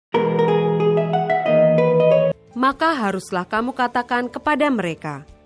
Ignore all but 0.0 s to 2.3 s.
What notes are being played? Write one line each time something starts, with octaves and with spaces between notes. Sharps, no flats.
E2 B2 G#3 B3 A#4
A#4
G#4
G#4
E5
F#5
E5
E2 D#3 A#3 D#5
B4
D#5
C#5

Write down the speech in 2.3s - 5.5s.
maka haruslah kamu katakan kepada mereka